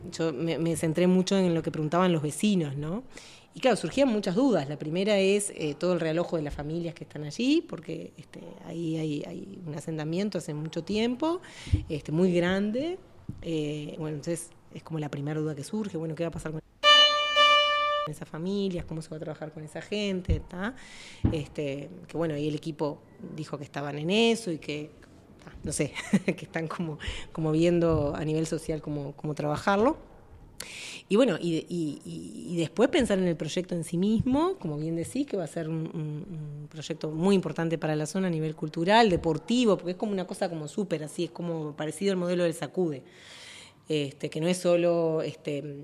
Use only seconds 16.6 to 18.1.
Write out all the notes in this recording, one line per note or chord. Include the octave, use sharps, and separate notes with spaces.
D5
D5